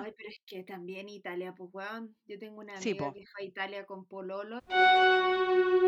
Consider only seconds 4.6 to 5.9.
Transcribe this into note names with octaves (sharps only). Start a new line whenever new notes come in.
F#4 F#5